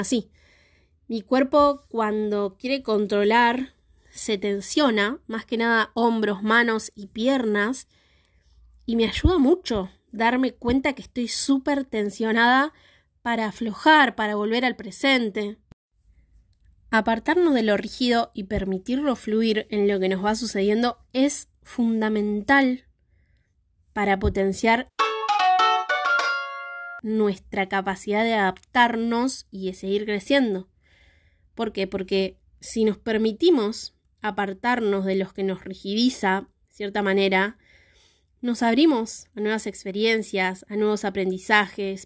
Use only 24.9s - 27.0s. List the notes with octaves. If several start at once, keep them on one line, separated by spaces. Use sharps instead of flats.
A4 C#5
G#4
F#4
F#4 A4
D5 F#5
C#5 F5
C#5 F5